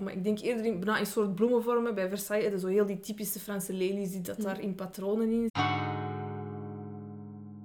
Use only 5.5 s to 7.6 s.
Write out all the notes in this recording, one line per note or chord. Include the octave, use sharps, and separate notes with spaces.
G#2 D3 D#4 F#4 F#5